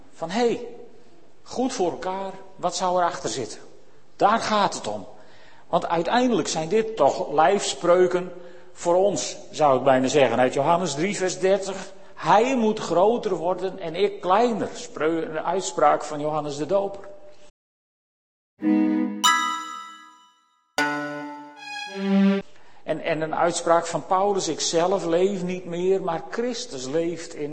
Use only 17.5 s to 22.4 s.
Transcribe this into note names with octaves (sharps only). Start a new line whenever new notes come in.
G#3 B3 D#4
B5 D#6 E6 G#6 B6
D3
G#5
G3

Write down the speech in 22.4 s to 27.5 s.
En, en een uitspraak van Paulus, ik zelf leef niet meer, maar Christus leeft in